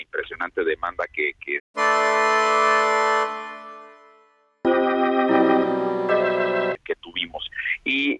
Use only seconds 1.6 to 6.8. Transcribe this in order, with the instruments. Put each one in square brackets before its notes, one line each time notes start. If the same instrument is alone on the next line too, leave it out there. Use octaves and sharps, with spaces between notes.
[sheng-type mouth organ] A3 D4 A4 B4 D5 C6
[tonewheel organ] C4 G4 D#5 [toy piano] F4 C5
[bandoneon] B2 F#3 G3 [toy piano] E4
[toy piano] G#4 D#5 [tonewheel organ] C5 E5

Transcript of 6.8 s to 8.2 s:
tuvimos y